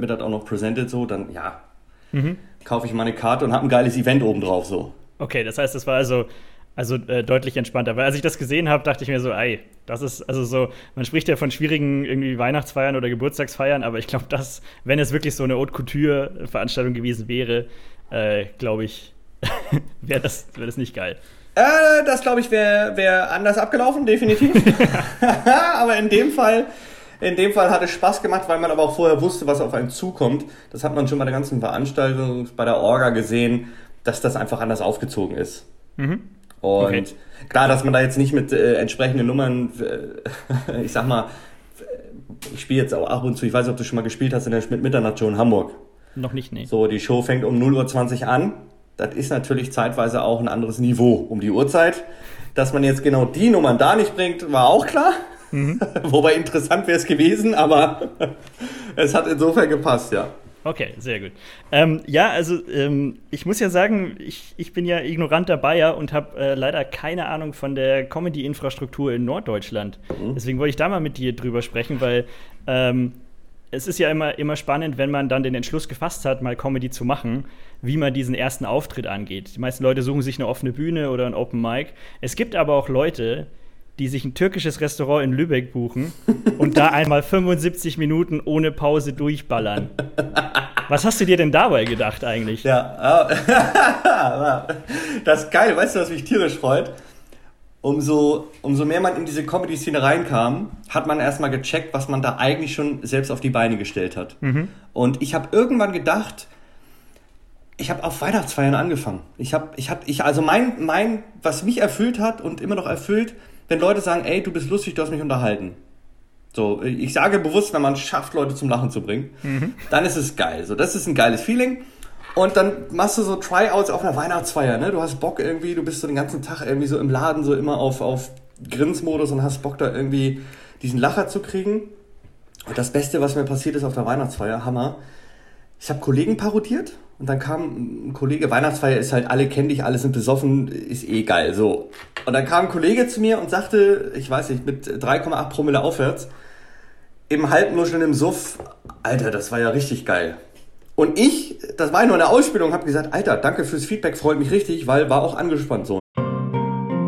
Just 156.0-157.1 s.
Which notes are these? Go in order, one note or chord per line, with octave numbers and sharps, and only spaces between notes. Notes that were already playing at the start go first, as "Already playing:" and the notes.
C3 G3 A#3 C5
C3 G3 A#3 A#4
F3 C4